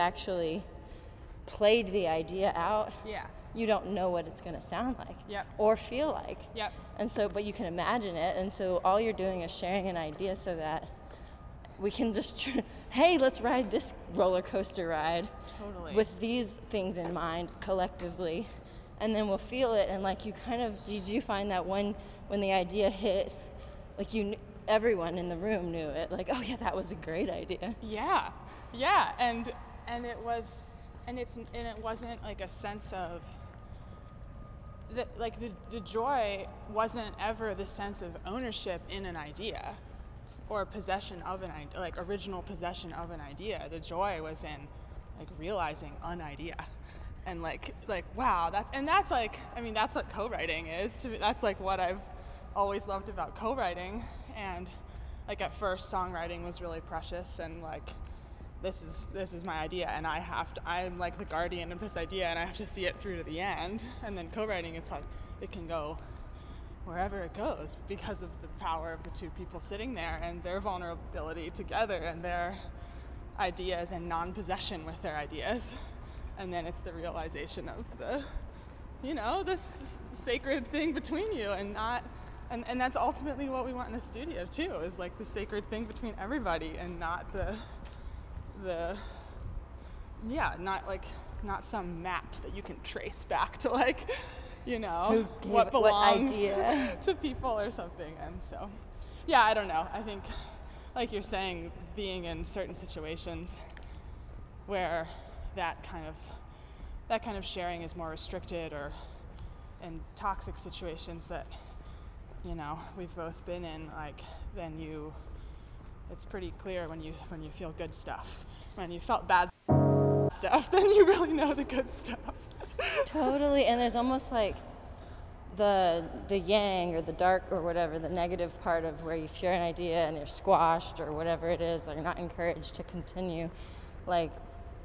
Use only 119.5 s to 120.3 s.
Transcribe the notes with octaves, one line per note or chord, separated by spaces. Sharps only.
F#2 C#3 G#3 D#4 F#4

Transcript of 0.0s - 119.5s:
actually played the idea out, Yeah. you don't know what it's going to sound like Yep. or feel like. Yep. And so, but you can imagine it. And so, all you're doing is sharing an idea so that we can just, tr- hey, let's ride this roller coaster ride Totally. with these things in mind collectively. And then we'll feel it. And like, you kind of, did you find that when, when the idea hit, like you, everyone in the room knew it? Like, oh, yeah, that was a great idea. Yeah. Yeah. And and it was, and it's and it wasn't like a sense of. The, like the, the joy wasn't ever the sense of ownership in an idea or possession of an idea like original possession of an idea the joy was in like realizing an idea and like like wow that's and that's like i mean that's what co-writing is to me, that's like what i've always loved about co-writing. And like at first songwriting was really precious and like this is this is my idea. And i have to i'm like the guardian of this idea and i have to see it through to the end. And then co-writing it's like it can go wherever it goes because of the power of the two people sitting there and their vulnerability together and their ideas and non-possession with their ideas and then it's the realization of the you know this sacred thing between you and not and, and that's ultimately what we want in the studio too is like the sacred thing between everybody and not the the yeah not like not some map that you can trace back to like you know what it- what belongs to people or something and so yeah i don't know. I think like you're saying being in certain situations where that kind of that kind of sharing is more restricted or in toxic situations that you know we've both been in like then you it's pretty clear when you when you feel good stuff. When you felt bad